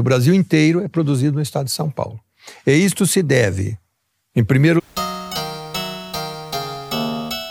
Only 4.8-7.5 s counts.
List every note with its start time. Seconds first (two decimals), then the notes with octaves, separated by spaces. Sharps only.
4.97 F#3 D#5 F5
5.32 F#5
5.35 D#3 F5 G5
5.75 F#3 E5 F#5
6.14 D#3 F5 G5
6.53 C#3 F5 G5
6.91 D#2 E5 F#5
7.31 E5 F#5